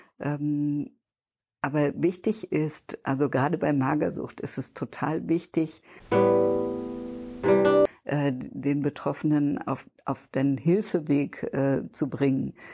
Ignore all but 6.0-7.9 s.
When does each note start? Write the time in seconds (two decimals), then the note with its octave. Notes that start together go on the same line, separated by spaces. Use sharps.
6.11 A2 E3 G3 B3
7.43 C3 E3 G3
7.65 D4